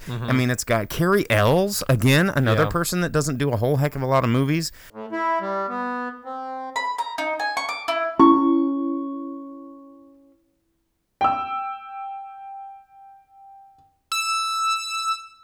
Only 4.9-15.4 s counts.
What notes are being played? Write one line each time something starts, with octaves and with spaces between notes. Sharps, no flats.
A2
E4
G3
B3
C4
B5
A#5
D#4
G#5
C#6
D6
E4
C#4 E4 C#6
G5 E6
E6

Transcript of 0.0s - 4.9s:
I mean it's got Cary Elwes again another Yeah. person that doesn't do a whole heck of a lot of movies.